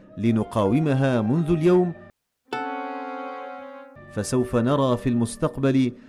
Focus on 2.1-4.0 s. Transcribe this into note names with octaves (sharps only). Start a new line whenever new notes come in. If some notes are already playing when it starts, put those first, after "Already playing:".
C4 C#4 A4 F#5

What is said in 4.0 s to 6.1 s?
فسوف نرى في المستقبل